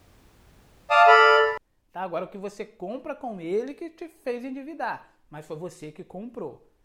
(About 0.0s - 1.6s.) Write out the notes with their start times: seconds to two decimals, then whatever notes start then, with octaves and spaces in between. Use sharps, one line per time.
0.90 D5 F5 A5 D#6
1.07 A4 D5 B5 F6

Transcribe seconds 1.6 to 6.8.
Tá? Agora o que você compra com ele que te fez endividar. Mas foi você que comprou.